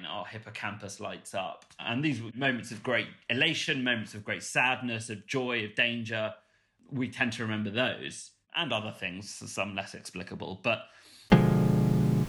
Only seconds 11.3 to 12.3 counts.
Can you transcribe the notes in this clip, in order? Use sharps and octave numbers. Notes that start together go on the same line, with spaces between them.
B2 D3 F3 G#3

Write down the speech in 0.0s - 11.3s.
our hippocampus lights up. And these moments of great elation, moments of great sadness, of joy, of danger, we tend to remember those and other things, some less explicable. But